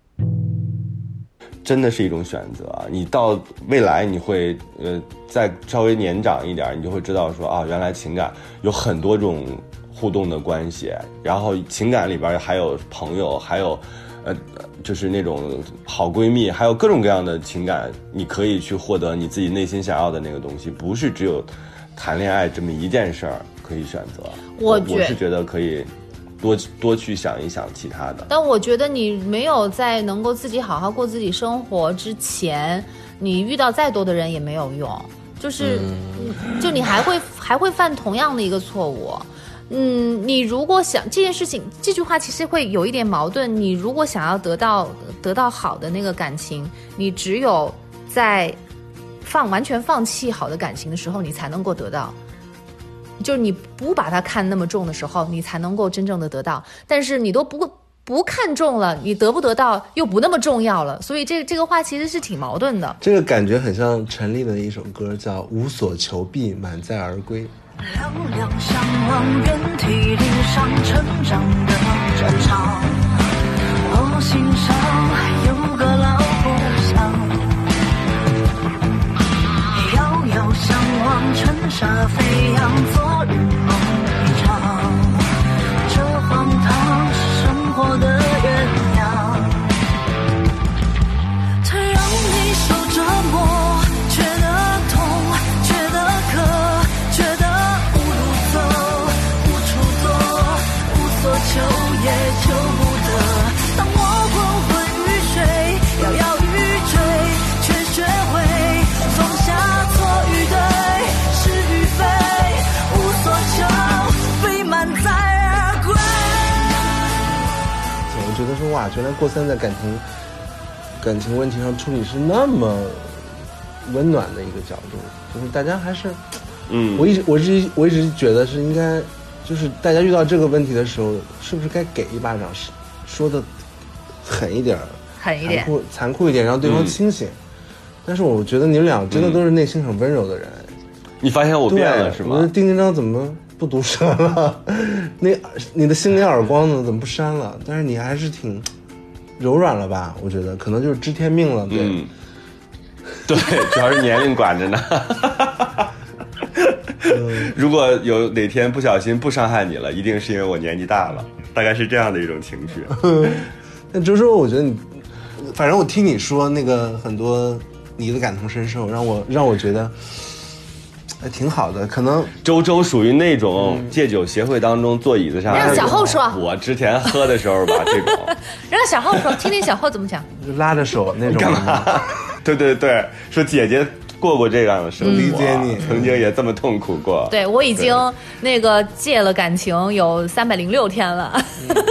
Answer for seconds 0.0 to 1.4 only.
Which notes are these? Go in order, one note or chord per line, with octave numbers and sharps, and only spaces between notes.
G#2 B2 E3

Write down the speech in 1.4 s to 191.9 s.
真的是一种选择啊！你到未来你会呃再稍微年长一点，你就会知道说啊，原来情感有很多种互动的关系，然后情感里边还有朋友，还有呃就是那种好闺蜜，还有各种各样的情感，你可以去获得你自己内心想要的那个东西，不是只有谈恋爱这么一件事儿可以选择。我我是觉得可以多多去想一想其他的。但我觉得你没有在能够自己好好过自己生活之前，你遇到再多的人也没有用，就是，就你还会还会犯同样的一个错误。嗯，你如果想这件事情，这句话其实会有一点矛盾。你如果想要得到得到好的那个感情，你只有在放完全放弃好的感情的时候，你才能够得到。就是你不把它看那么重的时候，你才能够真正的得到。但是你都不不看重了，你得不得到又不那么重要了。所以这这个话其实是挺矛盾的。这个感觉很像陈粒的一首歌，叫《无所求必满载而归》。两两相望，遍体鳞伤成长的战场。我心上有沙飞扬，昨日梦原来过三在感情感情问题上处理是那么温暖的一个角度，就是大家还是，嗯，我一直我一直我一直觉得是应该，就是大家遇到这个问题的时候，是不是该给一巴掌，是说的狠一点儿，狠一点残酷残酷一点，让对方嗯清醒。但是我觉得你们俩真的都是内心很温柔的人，你发现我对，变了是吗？我觉得丁丁章怎么不毒舌了？那你的心灵耳光呢？怎么不扇了？但是你还是挺柔软了吧？我觉得可能就是知天命了。对，嗯，对，主要是年龄管着呢。如果有哪天不小心不伤害你了，一定是因为我年纪大了，大概是这样的一种情绪。但周周，我觉得你反正我听你说那个很多你的感同身受，让我让我觉得，哎，挺好的。可能周周属于那种戒酒协会当中坐椅子上，让小后说我之前喝的时候吧， 这种让小后说，听听小后怎么讲。就拉着手那种。干嘛？对对对，说姐姐过过这样的生活，理解你曾经也这么痛苦过。对我已经那个戒了感情有三百零六天了，